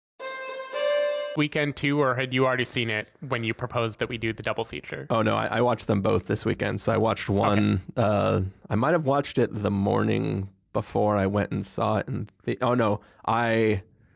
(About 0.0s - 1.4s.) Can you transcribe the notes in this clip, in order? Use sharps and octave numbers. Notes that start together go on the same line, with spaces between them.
C5
C5 D5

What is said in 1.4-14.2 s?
weekend too, or had you already seen it when you proposed that we do the double feature? Oh no, I, I watched them both this weekend. So I watched one. Okay. Uh, I might have watched it the morning before I went and saw it. And the, oh no, I